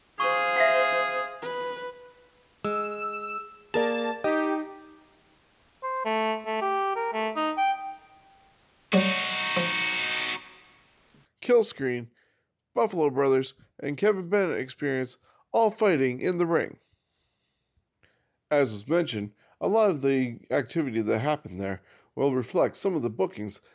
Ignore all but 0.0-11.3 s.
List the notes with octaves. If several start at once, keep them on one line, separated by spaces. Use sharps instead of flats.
G#4 C5 F5 C#6
E5 F#5
B4
G#3 E6
A#3 G#4 A#4 D5 A5
D#4 G4 D#5
C5
A3
A3
G4
A#4
A3
D#4
G5
F#3 G3 D#4 F#4
F3